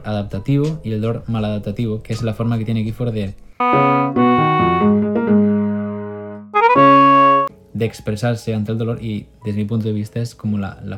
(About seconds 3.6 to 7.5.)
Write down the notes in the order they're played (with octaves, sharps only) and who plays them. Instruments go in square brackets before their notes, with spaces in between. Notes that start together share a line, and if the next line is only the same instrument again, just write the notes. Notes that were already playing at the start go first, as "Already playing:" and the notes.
Already playing: [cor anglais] B3
[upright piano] C#3 C#4
[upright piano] B2 B3 [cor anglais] F#4
[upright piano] D#3
F2 F3
G#2 G#3
G#3
A#3
G#2 G#3
[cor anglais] G#4
A#4
B4
[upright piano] C#3 C#4 [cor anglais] C#5